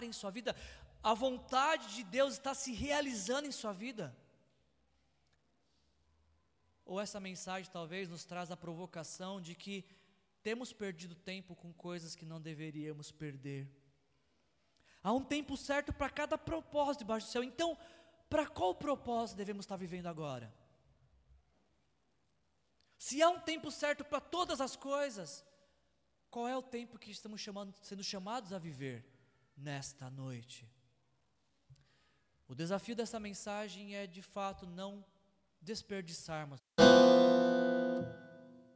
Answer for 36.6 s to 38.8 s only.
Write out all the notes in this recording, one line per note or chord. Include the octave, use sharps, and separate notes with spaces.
E3 F3 B3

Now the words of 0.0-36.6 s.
em sua vida? A vontade de Deus está se realizando em sua vida? Ou essa mensagem talvez nos traz a provocação de que temos perdido tempo com coisas que não deveríamos perder. Há um tempo certo para cada propósito debaixo do céu. Então, para qual propósito devemos estar vivendo agora? Se há um tempo certo para todas as coisas, qual é o tempo que estamos chamando, sendo chamados a viver nesta noite? O desafio dessa mensagem é, de fato, não desperdiçarmos